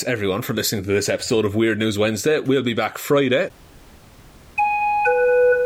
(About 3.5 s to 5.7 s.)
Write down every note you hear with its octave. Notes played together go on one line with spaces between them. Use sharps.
G#5
B4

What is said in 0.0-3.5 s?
everyone for listening to this episode of Weird News Wednesday. We'll be back Friday